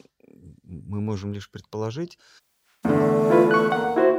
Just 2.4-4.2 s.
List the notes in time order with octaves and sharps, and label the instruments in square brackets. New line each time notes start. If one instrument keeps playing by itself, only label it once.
[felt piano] E2 D3 [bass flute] A3
[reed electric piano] E4 F4 B4
C#6 F#6
[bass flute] A#3 [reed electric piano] F#5
[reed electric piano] E4 F#4 C5